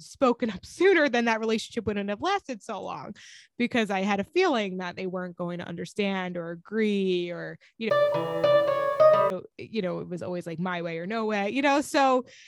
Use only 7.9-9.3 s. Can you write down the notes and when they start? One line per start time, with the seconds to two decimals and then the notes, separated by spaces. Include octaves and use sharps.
7.91 D5
8.14 E3
8.44 D5
8.68 C#5
9.00 D#5
9.13 G3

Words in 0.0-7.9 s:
spoken up sooner, then that relationship wouldn't have lasted so long because I had a feeling that they weren't going to understand or agree or, you